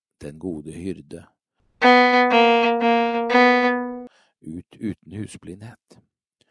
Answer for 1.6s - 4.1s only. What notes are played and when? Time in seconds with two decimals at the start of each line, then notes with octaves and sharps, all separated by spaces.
1.81 B3
2.31 A#3
2.81 A#3
3.30 B3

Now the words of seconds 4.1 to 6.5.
ut uten husblindhet.